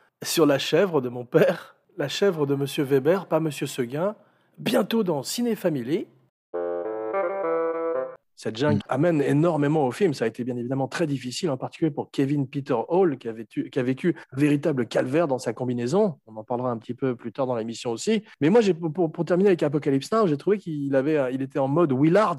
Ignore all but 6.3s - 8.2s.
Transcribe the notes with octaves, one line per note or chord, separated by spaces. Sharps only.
F2
A2
G3
F3
G3
E3
E3
C3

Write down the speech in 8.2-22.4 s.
Cette jungle mm. amène énormément au film. Ça a été bien évidemment très difficile, en particulier pour Kevin Peter Hall, qui a, vécu, qui a vécu un véritable calvaire dans sa combinaison. On en parlera un petit peu plus tard dans l'émission aussi. Mais moi, pour, pour, terminer avec Apocalypse Now, j'ai trouvé qu'il avait, il était en mode Willard